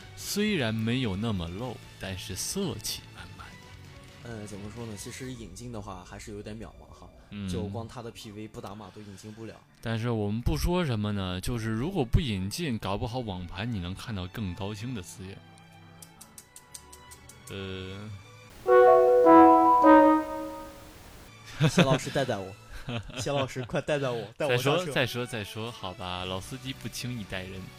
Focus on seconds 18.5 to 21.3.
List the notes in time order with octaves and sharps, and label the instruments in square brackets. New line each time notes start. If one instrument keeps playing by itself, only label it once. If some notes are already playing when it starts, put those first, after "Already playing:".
[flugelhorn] F#4 [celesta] B4
[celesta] E5
B4
[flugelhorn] E4 [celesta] F#5
[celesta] B5
B5
[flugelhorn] D#4 [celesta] C#5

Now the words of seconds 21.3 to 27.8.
谢老师带带我，谢老师快带带我，带我再。说再说再说，好吧，老司机不轻易带人，